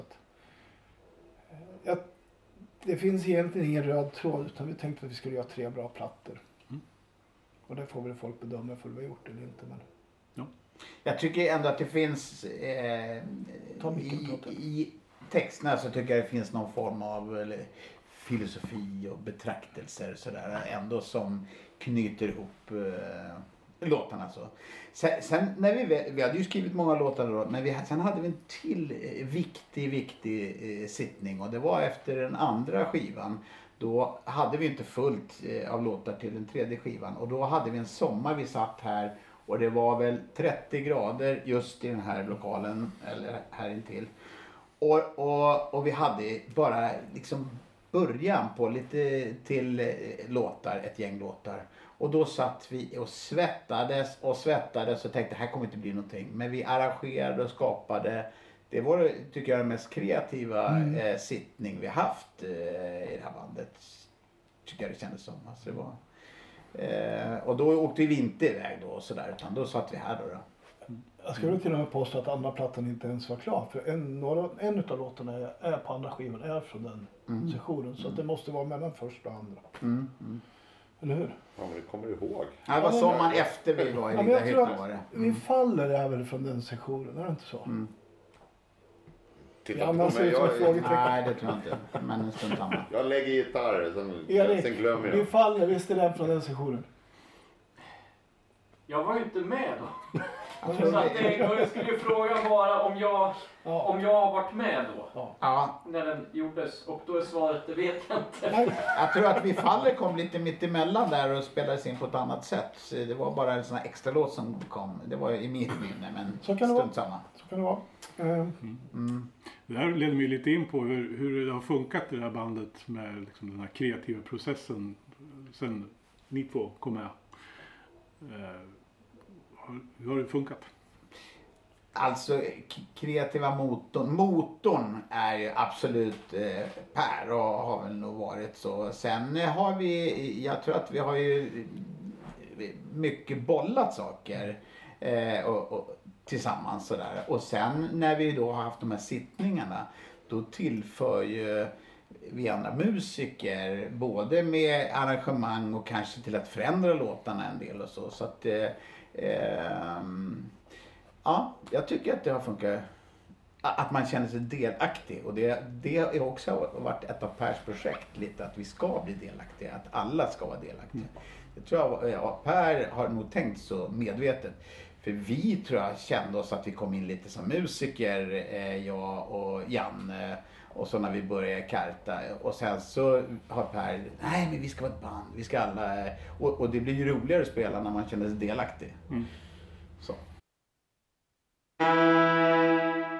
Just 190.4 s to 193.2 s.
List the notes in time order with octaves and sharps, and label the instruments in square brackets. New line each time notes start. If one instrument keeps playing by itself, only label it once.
[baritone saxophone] E3 [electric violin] E4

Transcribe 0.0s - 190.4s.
att, eh, jag, det finns egentligen ingen röd tråd utan vi tänkte att vi skulle göra tre bra plattor. Mm. Och det får väl folk bedöma om vi har gjort eller inte. Men... Jag tycker ändå att det finns eh, i, i texterna så tycker jag det finns någon form av eller, filosofi och betraktelser sådär ändå som knyter ihop eh, låtarna så. Sen, sen när vi, vi hade ju skrivit många låtar då, men vi, sen hade vi en till eh, viktig, viktig eh, sittning och det var efter den andra skivan. Då hade vi inte fullt eh, av låtar till den tredje skivan och då hade vi en sommar vi satt här och det var väl 30 grader just i den här lokalen eller här intill. Och, och, och vi hade bara liksom början på lite till eh, låtar, ett gäng låtar. Och då satt vi och svettades och svettades och tänkte här kommer inte bli någonting. Men vi arrangerade och skapade. Det var tycker jag den mest kreativa eh, sittning vi haft eh, i det här bandet. Tycker jag det kändes som. Alltså det var, eh, och då åkte vi inte iväg då och sådär utan då satt vi här då. då. Jag skulle till och med påstå att andra plattan inte ens var klar. För en, några, en av låtarna är, är på andra skivan är från den sessionen. Så att det måste vara mellan första och andra. Mm, mm. Eller hur? Ja, men det kommer du ihåg. Ja, det var Ja, men- sommaren efter vi var i Ja, jag Riddarhyttan var att det. Vi faller är väl från den sessionen, är det inte så? Mm. Titta Ja, på man mig. Jag, frågetecken. Nej, det tror jag inte. Men en stund samma. jag lägger gitarr, sen, Erik, sen glömmer vi jag. faller, visst är den från den sessionen? Jag var ju inte med då. Jag Så att det, då skulle ju frågan vara om jag, Ja. om jag har varit med då. ja, När den gjordes. Och då är svaret, det vet jag inte. Nej, jag tror att Vi faller kom lite mitt emellan där och spelades in på ett annat sätt. Så det var bara en sån här extra låt som kom. Det var i mitt minne, men Så kan det samma. så kan det vara. Eh, Mm. Det här leder mig lite in på hur, hur det har funkat i det här bandet med liksom den här kreativa processen sen ni två kom med. Hur har det funkat? Alltså kreativa motorn. Motorn är ju absolut eh, Per och har väl nog varit så. Sen har vi, jag tror att vi har ju eh, mycket bollat saker eh, och, och, tillsammans sådär. Och sen när vi då har haft de här sittningarna då tillför ju vi andra musiker både med arrangemang och kanske till att förändra låtarna en del och så. så att, eh, ehm, Ja, jag tycker att det har funkat. Att man känner sig delaktig. Och det, det har också varit ett av Pers projekt. Lite att vi ska bli delaktiga. Att alla ska vara delaktiga. Det tror jag, ja, Per har nog tänkt så medvetet. För vi tror jag kände oss att vi kom in lite som musiker. Eh, jag och Janne. Och så när vi började karta. Och sen så har Per, nej men vi ska vara ett band. Vi ska alla. Och, och det blir ju roligare att spela när man känner sig delaktig. Så.